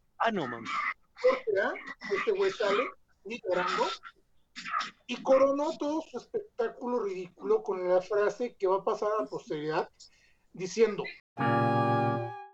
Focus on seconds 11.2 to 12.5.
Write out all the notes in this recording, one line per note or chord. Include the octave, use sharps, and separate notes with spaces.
B1 A#2 C#3 A#3 G4 G#5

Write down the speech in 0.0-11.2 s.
Ah, no, mames. Porque, ¿ah? este güey sale y llorando y coronó todo su espectáculo ridículo con la frase que va a pasar a la posteridad diciendo,